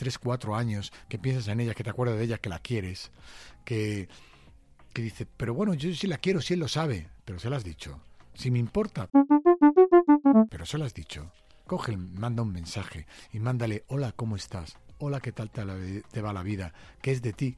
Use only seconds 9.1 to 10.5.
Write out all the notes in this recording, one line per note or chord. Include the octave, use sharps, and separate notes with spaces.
C#4
D4
F4
D4
F#4
F4
D4
C#4
A3